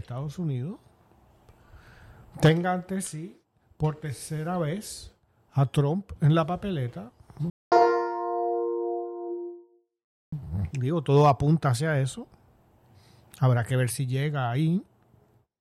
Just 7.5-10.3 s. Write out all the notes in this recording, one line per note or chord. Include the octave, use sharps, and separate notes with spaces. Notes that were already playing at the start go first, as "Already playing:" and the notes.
F4 A#4